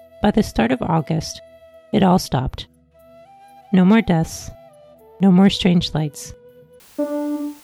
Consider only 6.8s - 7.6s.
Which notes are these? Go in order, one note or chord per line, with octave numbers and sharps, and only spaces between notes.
D4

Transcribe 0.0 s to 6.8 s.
by the start of August, it all stopped. No more deaths, no more strange lights.